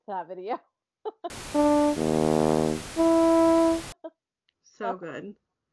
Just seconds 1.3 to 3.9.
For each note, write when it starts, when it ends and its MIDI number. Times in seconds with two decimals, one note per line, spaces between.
1.55 1.91 62
1.97 2.75 39
2.98 3.75 64